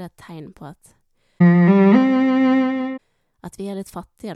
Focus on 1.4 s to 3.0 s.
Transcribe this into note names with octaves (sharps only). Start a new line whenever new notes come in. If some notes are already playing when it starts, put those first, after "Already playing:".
Already playing: F3
G3
C4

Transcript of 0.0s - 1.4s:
det et tegn på at,